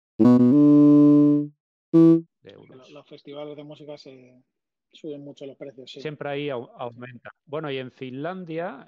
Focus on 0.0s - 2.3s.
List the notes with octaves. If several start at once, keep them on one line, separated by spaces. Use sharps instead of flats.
A2
B2
B2
D3
E3